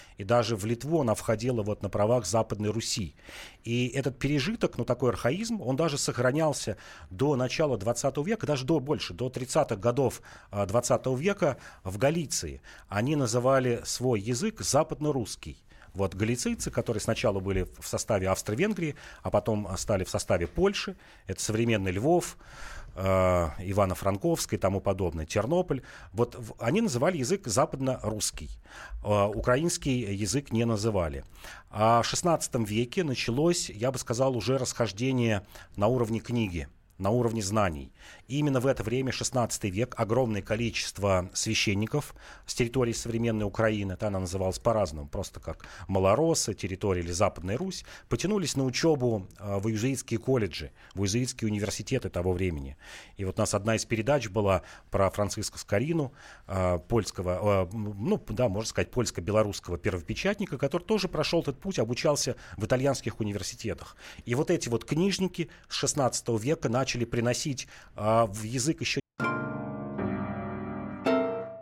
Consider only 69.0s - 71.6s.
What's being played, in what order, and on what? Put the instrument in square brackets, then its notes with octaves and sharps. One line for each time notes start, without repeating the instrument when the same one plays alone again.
[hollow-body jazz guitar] C#2 D3 C6 [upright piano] A#2 [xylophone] F6 D7
[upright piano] B1 G2
[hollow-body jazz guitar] C4 A4 A#4 [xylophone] E5